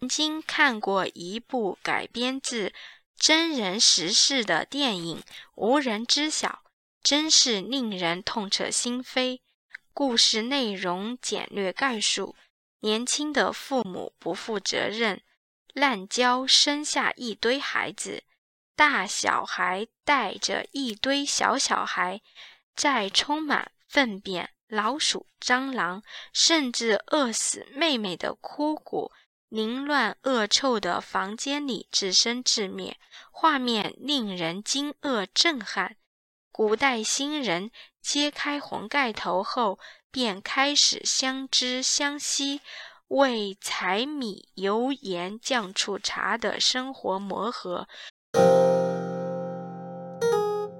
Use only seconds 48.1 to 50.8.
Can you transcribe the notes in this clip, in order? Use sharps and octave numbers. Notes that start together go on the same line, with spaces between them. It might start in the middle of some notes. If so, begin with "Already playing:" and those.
C3 F3 C4 D#4 A#4
A#4
G#4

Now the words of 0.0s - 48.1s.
曾经看过一部改编自真人实事的电影《无人知晓》，真是令人痛彻心扉。故事内容简略概述：年轻的父母不负责任，滥交生下一堆孩子，大小孩带着一堆小小孩，在充满粪便、老鼠、蟑螂，甚至饿死妹妹的枯骨、凌乱恶臭的房间里自生自灭，画面令人惊愕震撼。古代新人揭开红盖头后，便开始相知相惜，为柴米油盐酱醋茶的生活磨合，